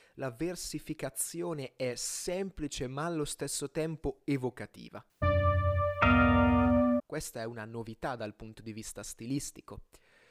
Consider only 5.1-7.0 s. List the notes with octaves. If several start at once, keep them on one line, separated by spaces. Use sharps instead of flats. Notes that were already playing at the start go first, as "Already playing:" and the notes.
E1 F#2 D4 D5
C2 F2 G#2 B3 A#4 D#5 F5